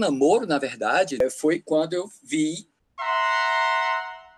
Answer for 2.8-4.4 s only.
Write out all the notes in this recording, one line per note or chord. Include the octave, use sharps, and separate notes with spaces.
E5 F#5 A#5 C6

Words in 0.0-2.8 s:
namoro, na verdade, foi quando eu vi